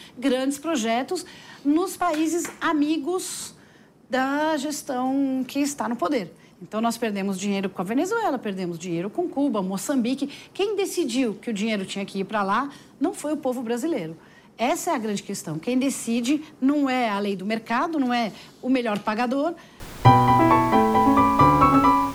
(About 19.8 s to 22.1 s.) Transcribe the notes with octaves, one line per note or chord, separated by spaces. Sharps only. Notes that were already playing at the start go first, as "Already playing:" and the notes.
B2 G5 B5
G5 B5
E4
A5 C#6
A3 G5 B5
G5 B5
C#4
B5 D6
D2 B5 D6
C#6 E6
C#4 E6
B5 D6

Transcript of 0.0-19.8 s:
grandes projetos nos países amigos da gestão que está no poder. Então nós perdemos dinheiro com a Venezuela, perdemos dinheiro com Cuba, Moçambique. Quem decidiu que o dinheiro tinha que ir para lá não foi o povo brasileiro. Essa é a grande questão. Quem decide não é a lei do mercado, não é o melhor pagador,